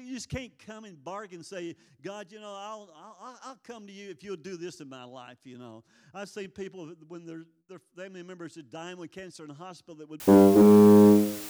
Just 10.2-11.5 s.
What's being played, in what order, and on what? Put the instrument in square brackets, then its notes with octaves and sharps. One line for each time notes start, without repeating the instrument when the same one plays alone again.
[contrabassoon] G2
G#2